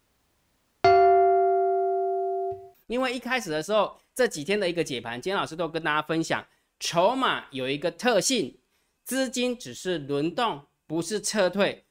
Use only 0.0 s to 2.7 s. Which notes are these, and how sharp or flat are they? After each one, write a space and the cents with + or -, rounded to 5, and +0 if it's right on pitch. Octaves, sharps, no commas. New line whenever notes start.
G4 -35 F5 -5